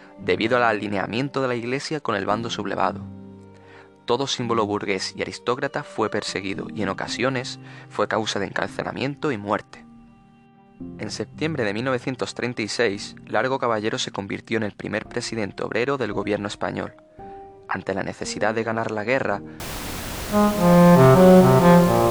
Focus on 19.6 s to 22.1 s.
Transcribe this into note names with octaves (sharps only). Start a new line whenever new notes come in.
G#3
F3
C3
F#3
C3
F3
A#2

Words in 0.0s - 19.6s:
debido al alineamiento de la Iglesia con el bando sublevado todo símbolo burgués y aristócrata fue perseguido y en ocasiones fue causa de encarcelamiento y muerte. En septiembre de 1936, Largo Caballero se convirtió en el primer presidente obrero del gobierno español. Ante la necesidad de ganar la guerra,